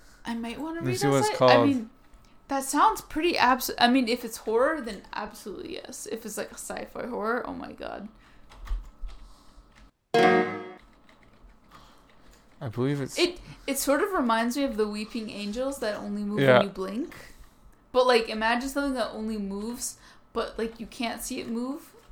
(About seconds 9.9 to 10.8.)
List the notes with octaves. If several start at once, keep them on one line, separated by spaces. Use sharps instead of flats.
G#2 F#3 A#3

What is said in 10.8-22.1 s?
I believe it's. It it sort of reminds me of the Weeping Angels that only move Yeah. when you blink. But like, imagine something that only moves, but like you can't see it move